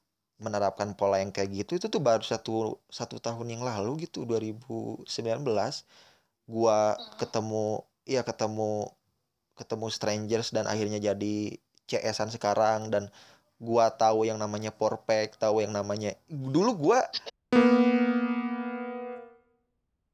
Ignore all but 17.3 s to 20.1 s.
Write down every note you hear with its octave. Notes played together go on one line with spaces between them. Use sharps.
A#3 B3